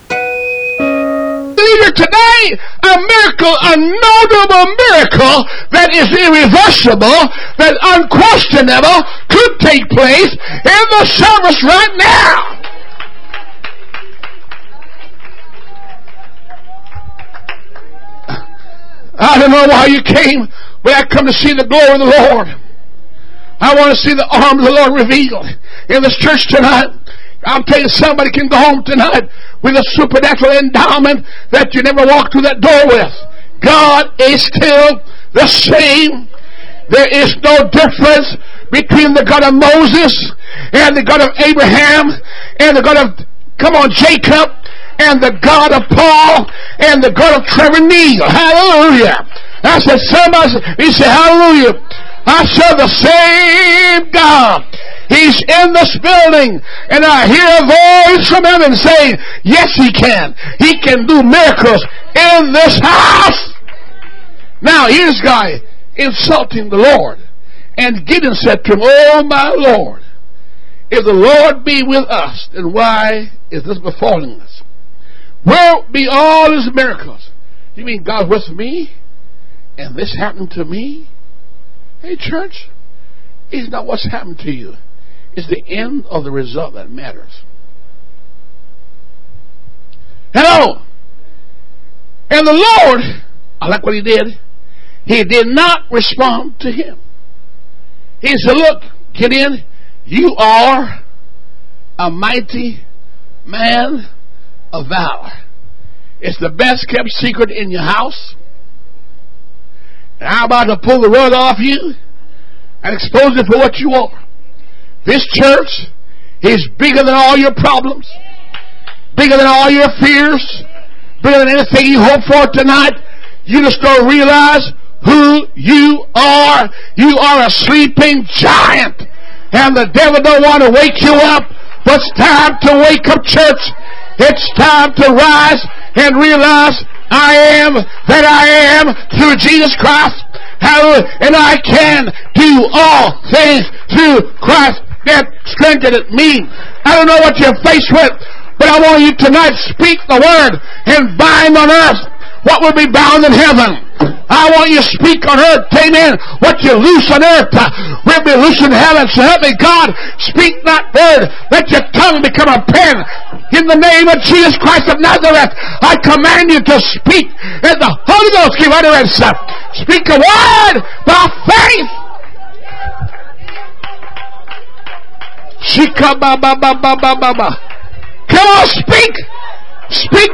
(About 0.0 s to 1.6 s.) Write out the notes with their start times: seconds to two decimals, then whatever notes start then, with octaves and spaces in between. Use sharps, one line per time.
0.10 B4 F#5 D#7
0.80 C#4 D#5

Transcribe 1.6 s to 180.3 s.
leave here today, a miracle, a notable miracle that is irreversible, that unquestionable, could take place in the service right now. I don't know why you came, but I come to see the glory of the Lord. I want to see the arm of the Lord revealed in this church tonight. I'll tell you, somebody can go home tonight with a supernatural endowment that you never walked through that door with. God is still the same. There is no difference between the God of Moses and the God of Abraham and the God of, come on, Jacob and the God of Paul and the God of Trevor Neal. Hallelujah. I said, somebody, he said, hallelujah. I serve the same God. He's in this building and I hear a voice from heaven saying, yes, he can. He can do miracles in this house. Now here's guy insulting the Lord. And Gideon said to him, Oh my Lord, if the Lord be with us, then why is this befalling us? Where be all his miracles? You mean God with me? And this happened to me? Hey, church, it's not what's happened to you. It's the end of the result that matters. Hello! And the Lord, I like what he did. He did not respond to him. He said, Look, Gideon, you are a mighty man of valor. It's the best kept secret in your house. And I'm about to pull the rug off you and expose it for what you are. This church is bigger than all your problems, bigger than all your fears, bigger than anything you hope for tonight. You just don't realize who you are. You are a sleeping giant. And the devil don't want to wake you up. But it's time to wake up, church. It's time to rise and realize I am that I am through Jesus Christ. Hallelujah. And I can do all things through Christ that strengtheneth me. I don't know what you're faced with, but I want you tonight speak the word and bind on earth what will be bound in heaven. I want you to speak on earth, amen. What you loose on earth uh, will be loose in heaven. So help me God, speak that word. Let your tongue become a pen. In the name of Jesus Christ of Nazareth, I command you to speak. And the Holy Ghost give utterance. Speak a word by faith. Shika ba ba ba ba ba ba ba. Come on, speak. Speak